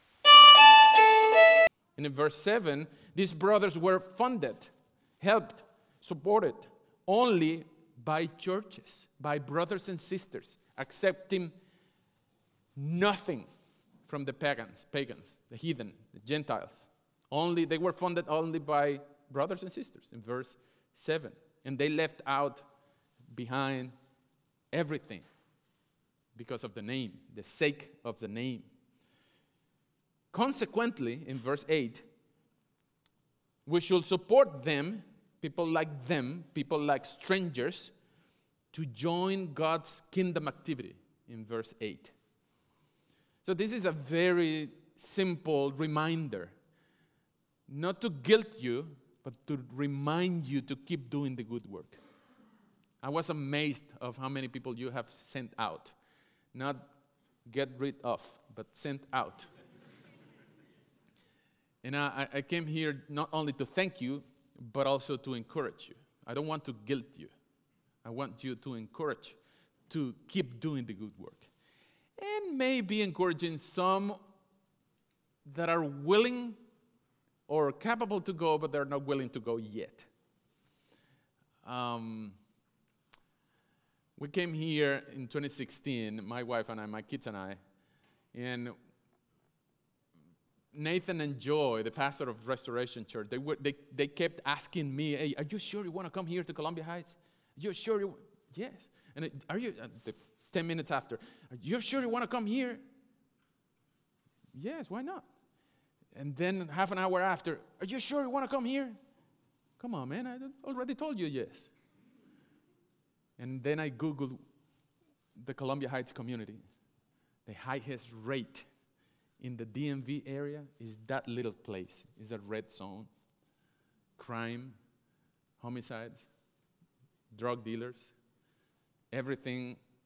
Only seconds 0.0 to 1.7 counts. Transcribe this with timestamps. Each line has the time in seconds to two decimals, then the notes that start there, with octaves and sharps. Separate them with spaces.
0.25 D5
0.57 A5
0.95 A4
1.34 E5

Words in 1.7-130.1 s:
And in verse 7, these brothers were funded, helped, supported only by churches, by brothers and sisters, accepting nothing from the pagans, pagans, the heathen, the Gentiles. Only they were funded only by brothers and sisters in verse 7. And they left out behind everything because of the name, the sake of the name. Consequently, in verse 8, we should support them, people like them, people like strangers, to join God's kingdom activity in verse 8. So, this is a very simple reminder not to guilt you, but to remind you to keep doing the good work. I was amazed of how many people you have sent out. Not get rid of, but sent out. and I, I came here not only to thank you, but also to encourage you. I don't want to guilt you. I want you to encourage to keep doing the good work. And maybe encouraging some that are willing or capable to go, but they're not willing to go yet. Um, we came here in 2016, my wife and I, my kids and I, and Nathan and Joy, the pastor of Restoration Church, they, were, they, they kept asking me, hey, are you sure you want to come here to Columbia Heights? You're sure you, yes. And are you, uh, 10 minutes after, are you sure you want to come here? Yes, why not? And then half an hour after, Are you sure you want to come here? Come on, man, I already told you yes. And then I Googled the Columbia Heights community. The highest rate in the DMV area is that little place, is a red zone. Crime, homicides, drug dealers, everything,